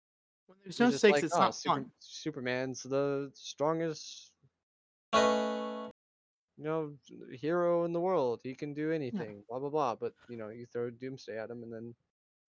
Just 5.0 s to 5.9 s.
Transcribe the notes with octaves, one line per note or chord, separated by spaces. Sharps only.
A3 C#4 B4 D#5